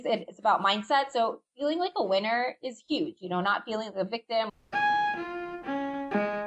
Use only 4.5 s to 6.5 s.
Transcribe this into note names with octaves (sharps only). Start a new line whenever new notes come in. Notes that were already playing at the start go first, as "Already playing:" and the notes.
G#5
F4
C#4
G#3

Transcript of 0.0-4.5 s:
said, it's about mindset. So feeling like a winner is huge, you know, not feeling like a victim.